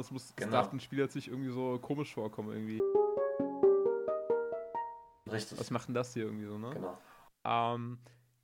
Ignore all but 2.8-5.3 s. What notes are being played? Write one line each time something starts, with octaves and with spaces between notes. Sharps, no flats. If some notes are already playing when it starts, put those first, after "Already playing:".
Already playing: G4
G#4
C#5
C#4
G4
A#4
D#5
A#4
E5
A#5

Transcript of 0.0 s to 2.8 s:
Das, muss, das Genau. darf dem Spieler jetzt nicht irgendwie so komisch vorkommen irgendwie.